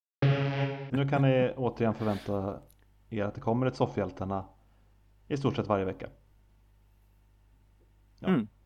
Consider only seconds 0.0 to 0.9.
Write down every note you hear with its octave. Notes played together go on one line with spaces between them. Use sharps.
C#3